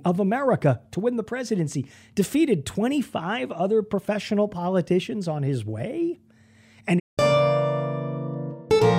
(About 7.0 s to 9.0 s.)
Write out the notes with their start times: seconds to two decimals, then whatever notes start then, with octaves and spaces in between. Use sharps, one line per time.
7.19 C#3 E3 A#3 D5
8.71 A4
8.82 A#2 F3 A#4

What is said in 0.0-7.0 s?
of America to win the presidency, defeated 25 other professional politicians on his way, and